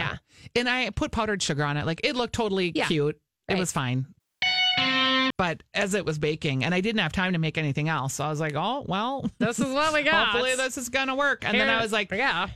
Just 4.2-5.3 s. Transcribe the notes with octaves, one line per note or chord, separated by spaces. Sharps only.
F#5
C4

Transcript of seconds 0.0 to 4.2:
Yeah. And I put powdered sugar on it. Like it looked totally Yeah. cute. It was fine.